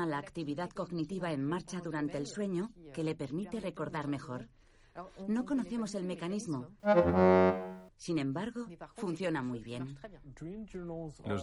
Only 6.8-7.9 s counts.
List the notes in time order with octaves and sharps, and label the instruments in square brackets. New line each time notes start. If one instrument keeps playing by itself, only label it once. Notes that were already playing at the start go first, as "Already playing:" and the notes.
[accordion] G#3
F3
F2
F#2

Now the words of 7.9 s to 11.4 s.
sin embargo, funciona muy bien. Los